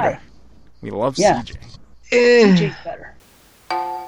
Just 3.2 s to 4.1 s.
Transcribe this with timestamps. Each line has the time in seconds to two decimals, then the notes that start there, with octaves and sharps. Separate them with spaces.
3.70 F3 F#5